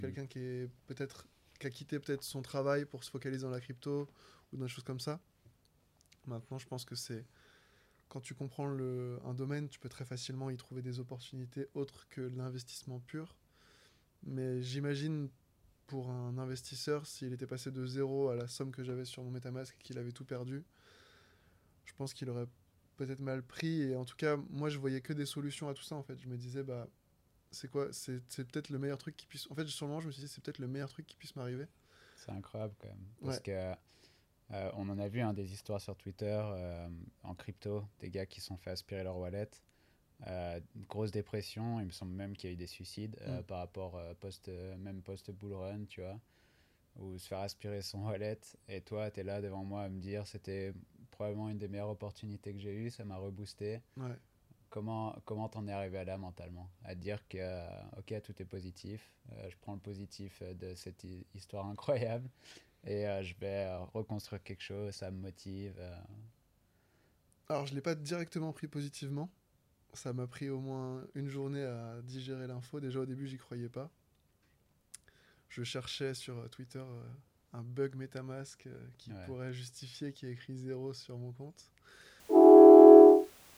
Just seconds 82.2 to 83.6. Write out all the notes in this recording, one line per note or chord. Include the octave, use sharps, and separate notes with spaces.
D4 E4 F#4 G#4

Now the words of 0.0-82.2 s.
quelqu'un qui est peut-être qui a quitté peut-être son travail pour se focaliser dans la crypto ou dans des choses comme ça. Maintenant, je pense que c'est quand tu comprends le, un domaine, tu peux très facilement y trouver des opportunités autres que l'investissement pur. Mais j'imagine pour un investisseur, s'il était passé de zéro à la somme que j'avais sur mon MetaMask et qu'il avait tout perdu, je pense qu'il aurait peut-être mal pris. Et en tout cas, moi, je voyais que des solutions à tout ça. En fait, je me disais, bah, c'est quoi C'est peut-être le meilleur truc qui puisse. En fait, sur le moment, je me suis dit, c'est peut-être le meilleur truc qui puisse m'arriver. C'est incroyable quand même. Parce Ouais. que euh, on en a vu hein, des histoires sur Twitter euh, en crypto, des gars qui se sont fait aspirer leur wallet. Euh, grosse dépression, il me semble même qu'il y a eu des suicides Mm. par rapport post, même post-bull run, tu vois, ou se faire aspirer son wallet. Et toi, tu es là devant moi à me dire c'était probablement une des meilleures opportunités que j'ai eues, ça m'a reboosté. Ouais. Comment comment t'en es arrivé à là mentalement? À te dire que, ok, tout est positif, je prends le positif de cette hi- histoire incroyable et euh, je vais euh, reconstruire quelque chose, ça me motive. euh. Alors, je l'ai pas directement pris positivement. ça m'a pris au moins une journée à digérer l'info. Déjà au début, j'y croyais pas. Je cherchais sur Twitter un bug MetaMask qui pourrait justifier qu'il y ait écrit zéro sur mon compte.